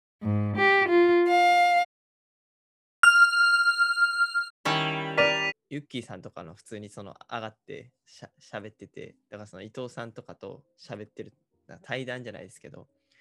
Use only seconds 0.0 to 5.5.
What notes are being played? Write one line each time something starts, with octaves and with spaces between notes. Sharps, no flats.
G#2
G4
F4
F5
F6
D#3 G3 C#4 E4
A#4 D5 B6 D#7 F7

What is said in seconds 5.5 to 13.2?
ユッキーさんとかの普通にその上がってしゃ喋ってて、だからその伊藤さんとかと喋ってる、対談じゃないですけど、